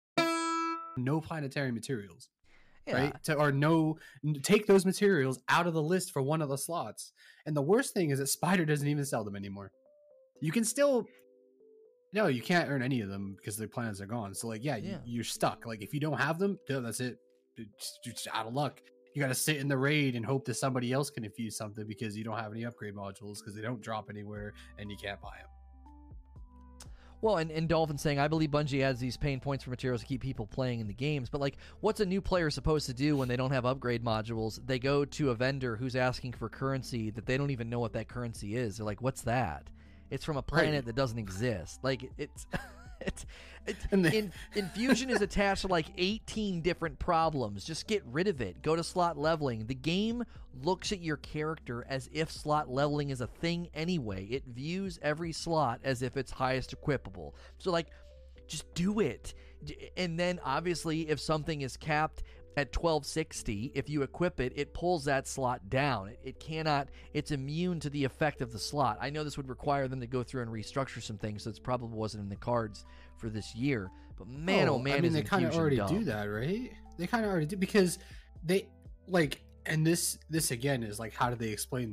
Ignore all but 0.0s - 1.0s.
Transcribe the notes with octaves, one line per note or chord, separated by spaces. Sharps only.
E4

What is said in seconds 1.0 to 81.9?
no planetary materials. Yeah. Right? To, or no take those materials out of the list for one of the slots. And the worst thing is that Spider doesn't even sell them anymore. You can still No, you can't earn any of them because the planets are gone. So like yeah, Yeah. You, you're stuck. Like if you don't have them, duh, that's it. You're you're just out of luck. You got to sit in the raid and hope that somebody else can infuse something because you don't have any upgrade modules because they don't drop anywhere and you can't buy them. Well, and, and Dolphin saying, I believe Bungie adds these pain points for materials to keep people playing in the games. But, like, what's a new player supposed to do when they don't have upgrade modules? They go to a vendor who's asking for currency that they don't even know what that currency is. They're like, what's that? It's from a planet Right. that doesn't exist. Like, it's. And they- in, infusion is attached to like 18 different problems. Just get rid of it. Go to slot leveling. The game looks at your character as if slot leveling is a thing anyway. It views every slot as if it's highest equipable. So like just do it. And then obviously if something is capped at 1260, if you equip it, it pulls that slot down. It, it cannot it's immune to the effect of the slot. I know this would require them to go through and restructure some things, so it's probably wasn't in the cards for this year. But man, oh, oh man, I mean, they kind of already dumb. do that, right? They kind of already do because they like, and this this again is like, how do they explain